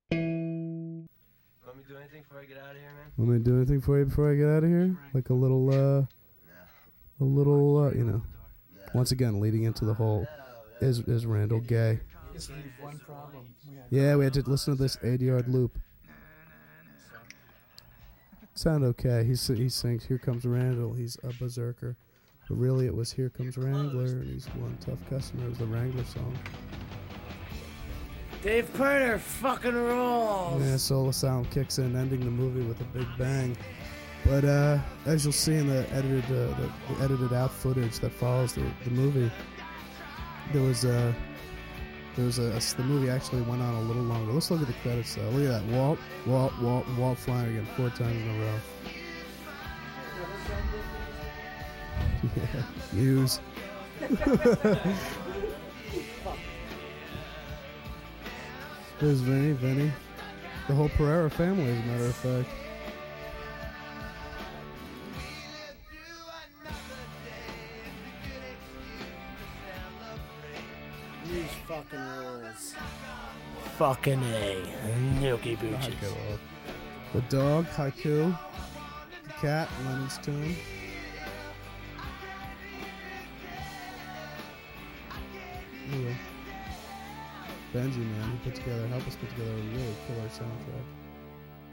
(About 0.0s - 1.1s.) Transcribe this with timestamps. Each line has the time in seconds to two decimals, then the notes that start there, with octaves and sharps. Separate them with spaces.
0.11 E3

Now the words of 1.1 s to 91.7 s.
Want me to do anything before I get out of here, man? Want me to do anything for you before I get out of here? Like a little, uh, a little, uh, you know. Once again, leading into the whole, is is Randall gay? Yeah, we had to listen to this eight-yard loop. Sound okay? He he sings, "Here comes Randall." He's a berserker, but really it was "Here comes Wrangler," and he's one tough customer. It was the Wrangler song. Dave Pirner fucking rules. Yeah, Soul Asylum kicks in, ending the movie with a big bang. But uh, as you'll see in the edited, uh, the, the edited out footage that follows the, the movie, there was a, there was a, the movie actually went on a little longer. Let's look at the credits though. Look at that, Walt, Walt, Walt, Walt Flanagan, four times in a row. yeah, Mewes. There's Vinny, Vinny. The whole Pereira family, as a matter of fact. Fucking rules. Fucking A. Nookie Knock Booches. it. The dog, Haiku. The cat, Lennon's Tune. Anyway. Benji, man, he put together, helped us put together a really killer soundtrack.